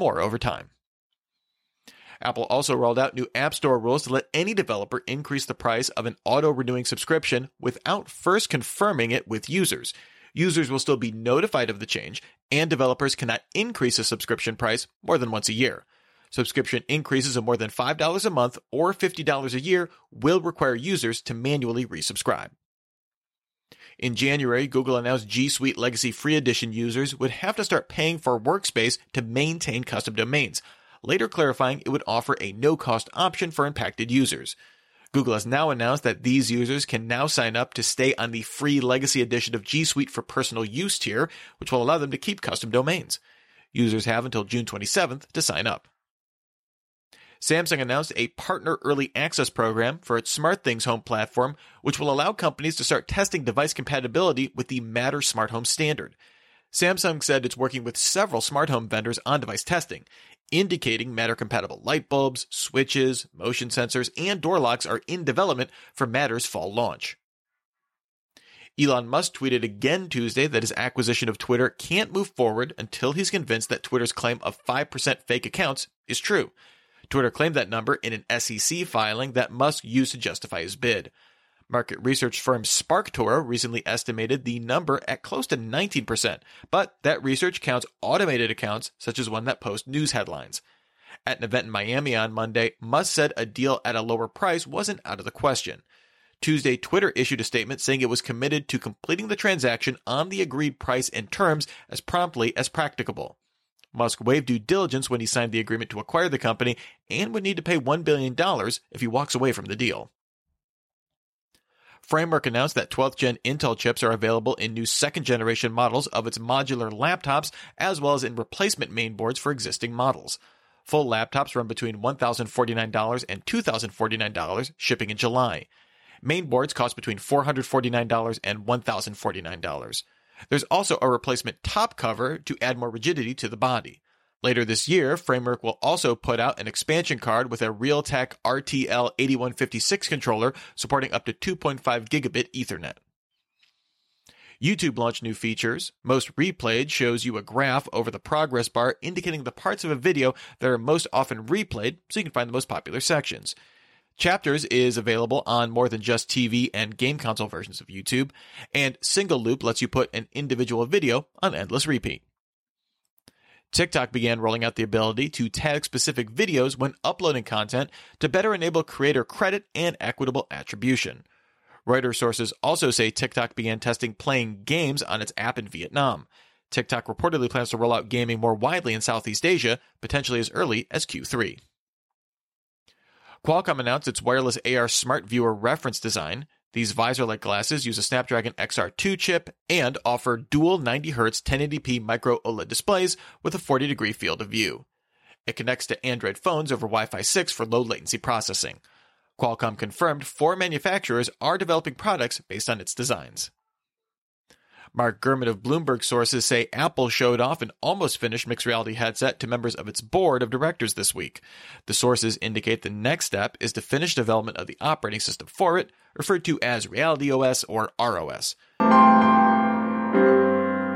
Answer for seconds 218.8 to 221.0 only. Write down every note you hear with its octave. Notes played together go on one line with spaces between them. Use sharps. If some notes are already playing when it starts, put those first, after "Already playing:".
Already playing: G2 E3 A3 C4 A5 D6
G5 C6
G5 C6
G2 G3 C4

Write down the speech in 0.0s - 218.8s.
more over time. Apple also rolled out new App Store rules to let any developer increase the price of an auto renewing subscription without first confirming it with users. Users will still be notified of the change, and developers cannot increase a subscription price more than once a year. Subscription increases of more than $5 a month or $50 a year will require users to manually resubscribe. In January, Google announced G Suite Legacy Free Edition users would have to start paying for workspace to maintain custom domains, later clarifying it would offer a no cost option for impacted users. Google has now announced that these users can now sign up to stay on the free legacy edition of G Suite for personal use tier, which will allow them to keep custom domains. Users have until June 27th to sign up. Samsung announced a partner early access program for its SmartThings home platform, which will allow companies to start testing device compatibility with the Matter smart home standard. Samsung said it's working with several smart home vendors on device testing, indicating Matter compatible light bulbs, switches, motion sensors, and door locks are in development for Matter's fall launch. Elon Musk tweeted again Tuesday that his acquisition of Twitter can't move forward until he's convinced that Twitter's claim of 5% fake accounts is true. Twitter claimed that number in an SEC filing that Musk used to justify his bid. Market research firm SparkToro recently estimated the number at close to 19%, but that research counts automated accounts such as one that posts news headlines. At an event in Miami on Monday, Musk said a deal at a lower price wasn't out of the question. Tuesday, Twitter issued a statement saying it was committed to completing the transaction on the agreed price and terms as promptly as practicable. Musk waived due diligence when he signed the agreement to acquire the company and would need to pay $1 billion if he walks away from the deal. Framework announced that 12th gen Intel chips are available in new second generation models of its modular laptops as well as in replacement mainboards for existing models. Full laptops run between $1,049 and $2,049, shipping in July. Mainboards cost between $449 and $1,049. There's also a replacement top cover to add more rigidity to the body. Later this year, Framework will also put out an expansion card with a Realtek RTL 8156 controller supporting up to 2.5 gigabit Ethernet. YouTube launched new features. Most replayed shows you a graph over the progress bar indicating the parts of a video that are most often replayed so you can find the most popular sections. Chapters is available on more than just TV and game console versions of YouTube, and Single Loop lets you put an individual video on endless repeat. TikTok began rolling out the ability to tag specific videos when uploading content to better enable creator credit and equitable attribution. Reuters sources also say TikTok began testing playing games on its app in Vietnam. TikTok reportedly plans to roll out gaming more widely in Southeast Asia, potentially as early as Q3. Qualcomm announced its wireless AR Smart Viewer reference design. These visor-like glasses use a Snapdragon XR2 chip and offer dual 90Hz 1080p micro OLED displays with a 40 degree field of view. It connects to Android phones over Wi-Fi 6 for low latency processing. Qualcomm confirmed four manufacturers are developing products based on its designs. Mark Gurman of Bloomberg sources say Apple showed off an almost finished mixed reality headset to members of its board of directors this week. The sources indicate the next step is to finish development of the operating system for it, referred to as Reality OS or ROS.